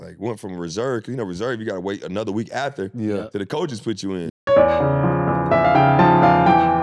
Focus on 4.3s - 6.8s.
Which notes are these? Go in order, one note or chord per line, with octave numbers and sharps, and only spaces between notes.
C#5
E2 D5
C#3
F3
E2
E2 E5
F5
C#3 G5
F3 A5
E2 F5
E3 G5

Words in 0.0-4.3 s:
Like went from reserve, 'cause you know, reserve, you gotta wait another week after Yeah. till the coaches put you in.